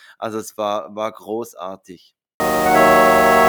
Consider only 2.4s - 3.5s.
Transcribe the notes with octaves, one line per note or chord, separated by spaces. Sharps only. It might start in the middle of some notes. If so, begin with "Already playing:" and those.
Already playing: D#2 D#3 F#3 D#5
F#5
C#5 E5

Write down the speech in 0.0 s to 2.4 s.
Also es war, war großartig.